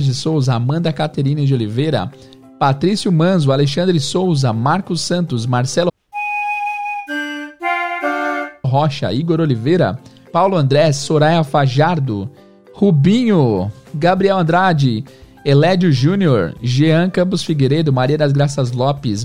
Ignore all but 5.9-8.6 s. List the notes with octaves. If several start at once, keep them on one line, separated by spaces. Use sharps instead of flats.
G#5
D4 F#6 G6
F4 F5 G5
D4 F#4 F5 G6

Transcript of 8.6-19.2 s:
Rocha, Igor Oliveira, Paulo André, Soraya Fajardo, Rubinho, Gabriel Andrade, Elédio Júnior, Jean Campos Figueiredo, Maria das Graças Lopes,